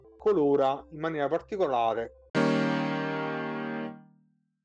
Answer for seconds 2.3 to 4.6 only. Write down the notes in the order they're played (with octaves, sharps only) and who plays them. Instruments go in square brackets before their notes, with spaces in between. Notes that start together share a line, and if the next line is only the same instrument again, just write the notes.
[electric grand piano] D#3 G3 A#3 C#4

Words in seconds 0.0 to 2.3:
colora in maniera particolare